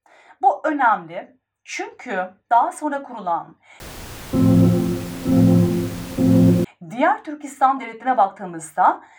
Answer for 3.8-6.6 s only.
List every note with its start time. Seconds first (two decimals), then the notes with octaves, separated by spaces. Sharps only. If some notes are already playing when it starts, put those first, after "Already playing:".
4.33 A2 F3 C4
5.25 A2 F3 C4
6.18 A2 F3 C4